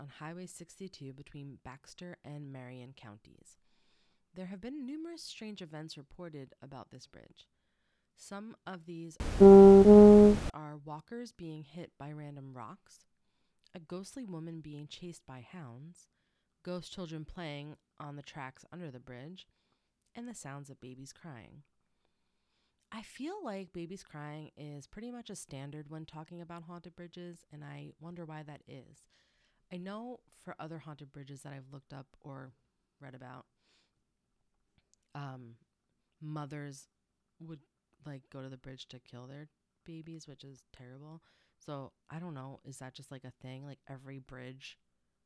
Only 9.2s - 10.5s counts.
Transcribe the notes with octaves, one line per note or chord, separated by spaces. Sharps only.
G3
G#3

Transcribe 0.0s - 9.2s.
on Highway 62 between Baxter and Marion counties. There have been numerous strange events reported about this bridge. Some of these